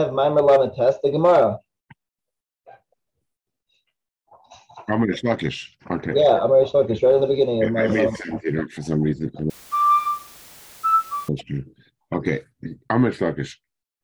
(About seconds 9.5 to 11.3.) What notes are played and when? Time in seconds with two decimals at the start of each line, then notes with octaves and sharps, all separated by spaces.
9.72 D6
10.84 E6
11.11 D6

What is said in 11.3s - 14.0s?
not sure. Okay. I'm gonna Shlokish.